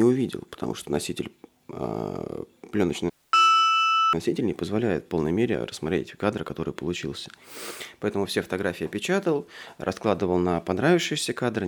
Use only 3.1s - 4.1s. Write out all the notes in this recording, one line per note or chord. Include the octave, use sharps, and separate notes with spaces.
E6 E7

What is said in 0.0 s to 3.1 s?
увидел, потому что носитель пленочный